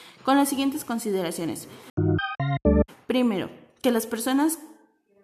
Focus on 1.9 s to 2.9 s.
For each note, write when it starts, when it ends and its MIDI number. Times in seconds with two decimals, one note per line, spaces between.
1.97 2.17 43
1.97 2.17 51
1.97 2.17 63
1.97 2.17 65
1.97 2.17 66
2.18 2.35 79
2.18 2.35 87
2.18 2.35 91
2.40 2.56 49
2.40 2.56 77
2.40 2.56 84
2.40 2.56 94
2.65 2.82 38
2.65 2.82 55
2.65 2.82 57
2.65 2.82 62
2.65 2.82 69
2.65 2.82 74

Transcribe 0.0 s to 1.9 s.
con las siguientes consideraciones.